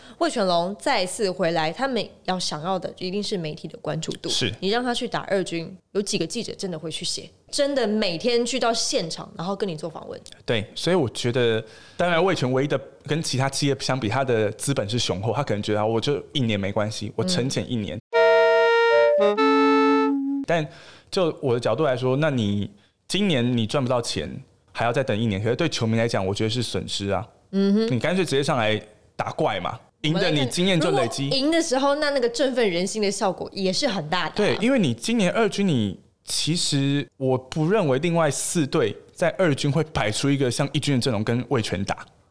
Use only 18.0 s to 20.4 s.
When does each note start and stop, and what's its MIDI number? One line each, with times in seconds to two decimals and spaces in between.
18.14 19.10 70
18.14 18.66 76
18.91 19.27 74
19.20 19.31 56
19.38 20.42 61
19.38 20.06 69